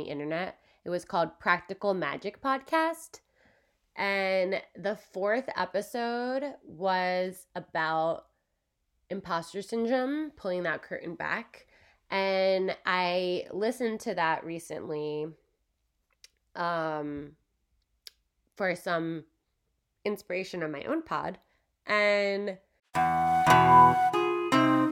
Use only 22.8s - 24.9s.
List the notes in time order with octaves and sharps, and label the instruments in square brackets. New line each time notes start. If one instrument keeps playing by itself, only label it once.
[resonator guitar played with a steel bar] E2 [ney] F#5
[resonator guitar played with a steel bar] E2 B2
[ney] F4 [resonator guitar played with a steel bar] G#4
[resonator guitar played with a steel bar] C3 C4 [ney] D#4